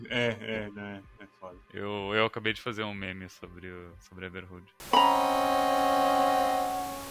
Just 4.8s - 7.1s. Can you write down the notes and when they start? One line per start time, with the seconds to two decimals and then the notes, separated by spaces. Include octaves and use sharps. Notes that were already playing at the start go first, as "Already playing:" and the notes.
4.93 C4 C#4 D#5 F#5 A#5 B5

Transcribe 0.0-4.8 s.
É, é, né? É foda. Eu, eu acabei de fazer um meme sobre o sobre Everhood.